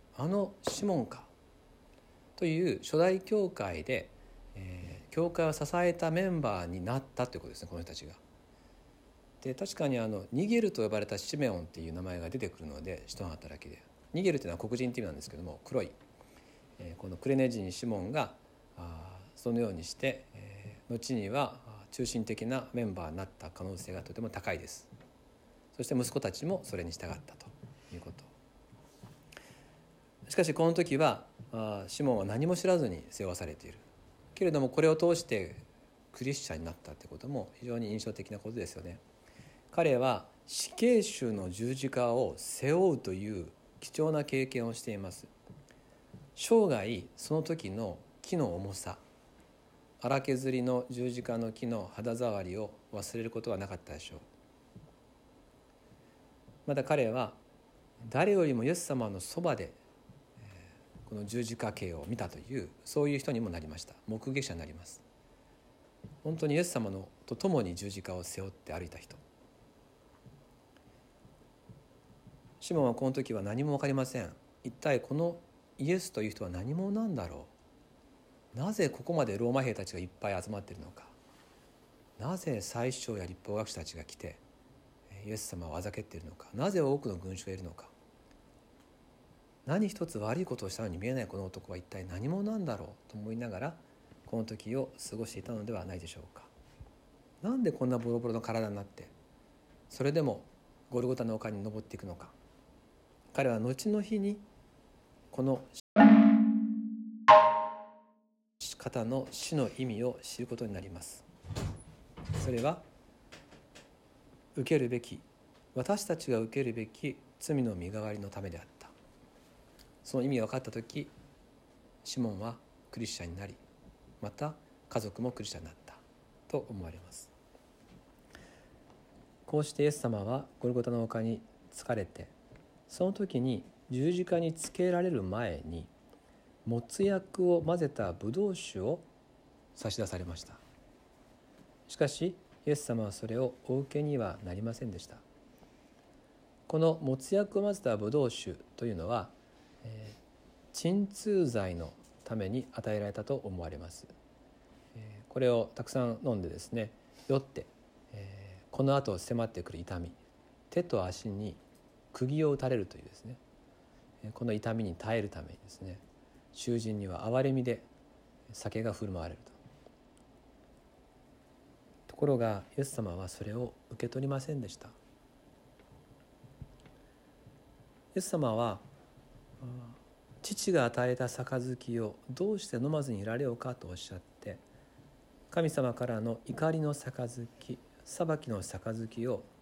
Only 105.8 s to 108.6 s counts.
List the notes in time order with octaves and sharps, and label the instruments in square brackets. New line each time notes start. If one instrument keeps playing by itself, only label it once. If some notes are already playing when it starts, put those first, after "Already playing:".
[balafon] G#3 A3 C#4
D#5 G#5 A#5 C6